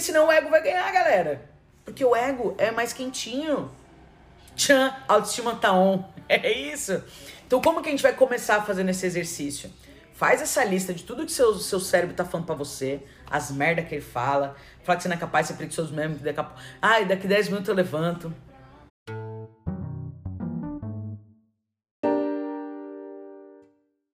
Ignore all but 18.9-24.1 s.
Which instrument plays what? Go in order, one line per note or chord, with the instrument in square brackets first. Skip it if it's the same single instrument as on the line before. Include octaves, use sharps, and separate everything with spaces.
[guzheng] A2
[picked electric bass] F2 D#3 F#3 G3
F#2 B2 D#3
F#2
E3 F3 G3 A#3
D#1 D4
G#2 A3
[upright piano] D4 G4 A#4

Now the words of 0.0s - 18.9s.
senão o ego vai ganhar, galera. Porque o ego é mais quentinho. Tchan, autoestima tá on. É isso. Então como que a gente vai começar fazendo esse exercício? Faz essa lista de tudo que seu, seu cérebro tá falando pra você, as merda que ele fala, fala que você não é capaz, você é preguiçoso mesmo, que daqui a... Ai, daqui 10 minutos eu levanto.